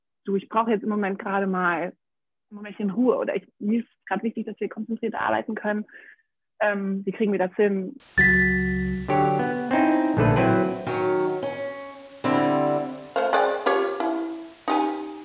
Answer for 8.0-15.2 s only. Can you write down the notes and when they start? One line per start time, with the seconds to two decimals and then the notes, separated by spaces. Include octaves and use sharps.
8.18 C#2 F#3 A6 B6
9.08 D3 F#3 G4 C#5
9.39 B3
9.71 C4 C#4 D#4 E4
10.17 A#1 D3 A3 A4 B4
10.36 F#3 C4 E4 B4
10.87 D#3 F#3 C#4
11.43 C#4
12.24 D3 G3 C4 E4 D5
13.16 A3 C5 F5
13.33 G#3 D5 G5
13.66 F4 G4 C#5
14.00 E4
14.68 D#4 G4 G#5